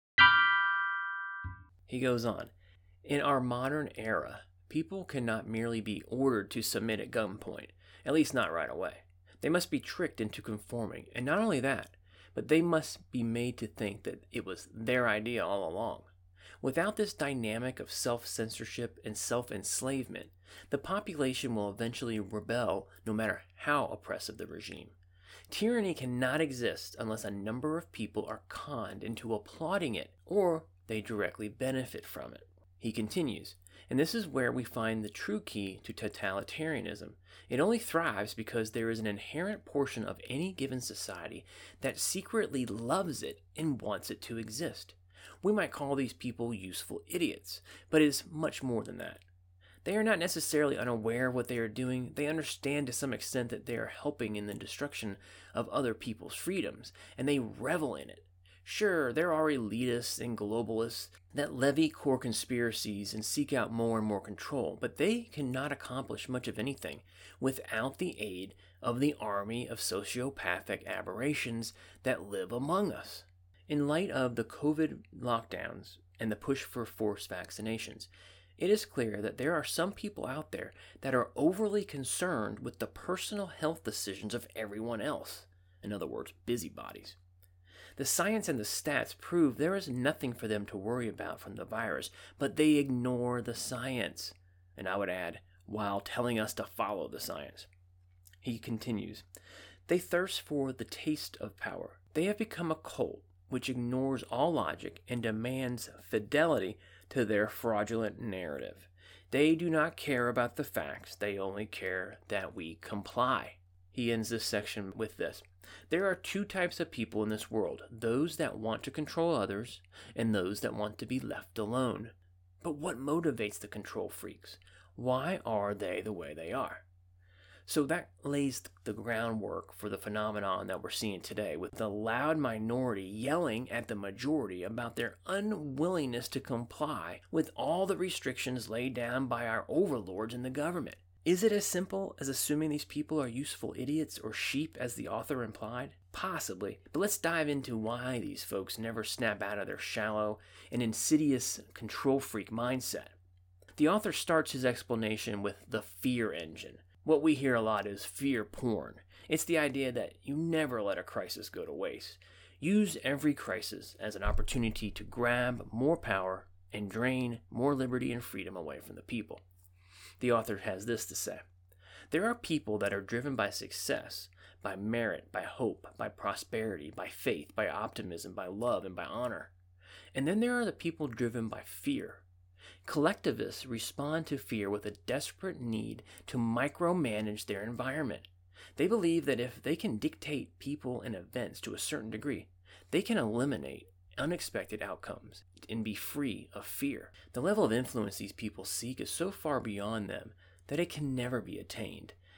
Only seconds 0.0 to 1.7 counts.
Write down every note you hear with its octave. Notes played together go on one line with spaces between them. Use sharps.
B5 D6 F6 G6 B6